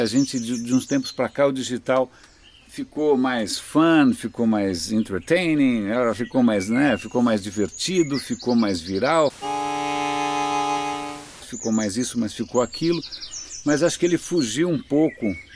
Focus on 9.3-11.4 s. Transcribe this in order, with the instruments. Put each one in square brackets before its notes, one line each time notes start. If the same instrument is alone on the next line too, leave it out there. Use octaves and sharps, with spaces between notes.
[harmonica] D3 G#4